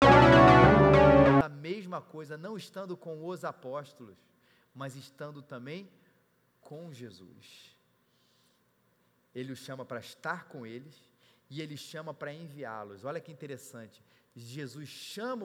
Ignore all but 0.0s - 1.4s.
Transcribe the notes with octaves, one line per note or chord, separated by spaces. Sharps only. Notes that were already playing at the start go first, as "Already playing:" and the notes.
C#2 B2 F#3 C#4
D4
E4
F#4
D4
D2 C#3 G3
C#4
C#3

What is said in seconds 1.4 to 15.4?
a mesma coisa, não estando com os apóstolos, mas estando também com Jesus. Ele os chama para estar com eles e ele chama para enviá-los. Olha que interessante. Jesus chama